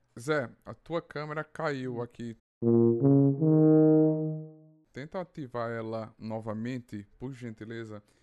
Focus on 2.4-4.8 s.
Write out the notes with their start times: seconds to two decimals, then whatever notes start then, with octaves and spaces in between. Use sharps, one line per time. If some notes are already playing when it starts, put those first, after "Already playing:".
2.62 A#2
3.01 C#3
3.40 D#3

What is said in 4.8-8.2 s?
Tenta ativar ela novamente, por gentileza.